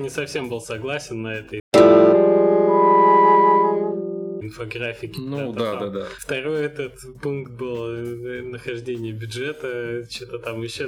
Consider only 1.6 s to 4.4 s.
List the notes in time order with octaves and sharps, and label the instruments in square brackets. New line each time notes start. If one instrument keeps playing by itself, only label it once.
[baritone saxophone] A2 [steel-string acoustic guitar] F3 G3
[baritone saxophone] G#3
[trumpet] B5